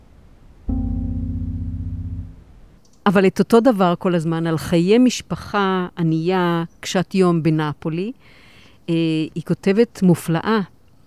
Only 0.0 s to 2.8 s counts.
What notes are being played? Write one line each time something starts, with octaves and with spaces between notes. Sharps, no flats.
G1 E2 A#3 C4